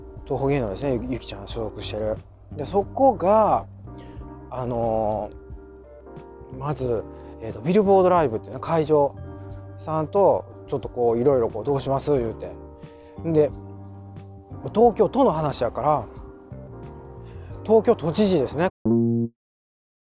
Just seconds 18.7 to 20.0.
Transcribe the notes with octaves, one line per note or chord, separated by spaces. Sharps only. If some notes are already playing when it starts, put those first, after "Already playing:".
A2
A#2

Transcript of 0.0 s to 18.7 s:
東方芸能ですね。ゆきちゃん所属してる。でそこがあのー、まず、えーと、ビルボードライブっていうね会場さんとちょっとこういろいろこうどうします？言うて。で東京都の話やから東京都知事ですね。